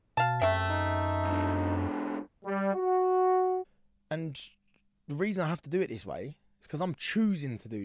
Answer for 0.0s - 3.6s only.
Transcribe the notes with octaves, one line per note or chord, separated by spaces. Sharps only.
B2 F5 A5
F#2 C3 A3 E5
D#4
G#2 D3
G3
F#4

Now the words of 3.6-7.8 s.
And the reason I have to do it this way is because I'm choosing to do